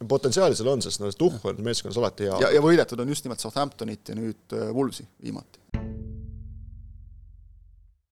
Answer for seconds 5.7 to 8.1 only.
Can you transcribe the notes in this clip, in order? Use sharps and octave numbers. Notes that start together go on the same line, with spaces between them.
F1 C#2 A2 A3